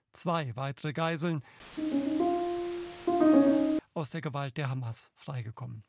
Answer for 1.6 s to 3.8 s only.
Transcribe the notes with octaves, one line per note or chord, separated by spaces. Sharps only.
D#4
C#4
D#4
F4
F4
D#4
C#4
D#4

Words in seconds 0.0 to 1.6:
zwei weitere Geiseln